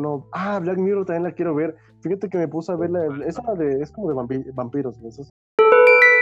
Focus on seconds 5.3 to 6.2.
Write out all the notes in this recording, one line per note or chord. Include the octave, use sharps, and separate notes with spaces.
A4
B4
D7
B6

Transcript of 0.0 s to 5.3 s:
no. Ah, Black Mirror también la quiero ver. Fíjate que me puse a verla. Es una de, es como de vampiros, es